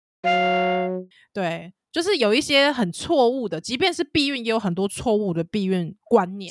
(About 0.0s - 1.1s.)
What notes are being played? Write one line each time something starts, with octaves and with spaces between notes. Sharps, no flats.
F#3 F5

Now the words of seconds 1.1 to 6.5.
对。就是有一些很错误的，即便是避孕，也有很多错误的避孕观念。